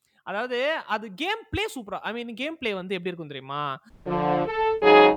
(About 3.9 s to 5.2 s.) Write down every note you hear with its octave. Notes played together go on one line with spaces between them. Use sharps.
D3 F3
A4
G#2 C#3 F#3 D#4 G#4